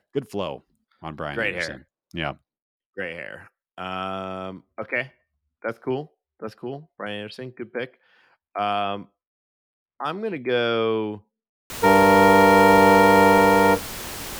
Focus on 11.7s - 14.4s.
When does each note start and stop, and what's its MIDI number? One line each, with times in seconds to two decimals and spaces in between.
11.83 13.73 43
11.83 13.73 70